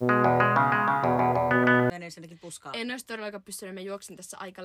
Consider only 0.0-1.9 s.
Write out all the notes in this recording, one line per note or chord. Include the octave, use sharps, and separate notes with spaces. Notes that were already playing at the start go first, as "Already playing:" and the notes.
Already playing: B2
G#3
E2
G#3
C#3
G#3
C#3
E2 B2
E2
E2
B2 B3
B3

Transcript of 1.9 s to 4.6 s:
menee sinnekin puskaan. En olisi todellakaan pystynyt, mä juoksin tässä aika